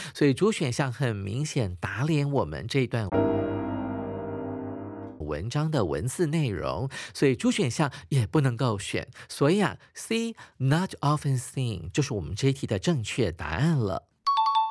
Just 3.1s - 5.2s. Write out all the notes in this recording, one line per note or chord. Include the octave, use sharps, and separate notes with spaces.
G#1 G2 E4 A#4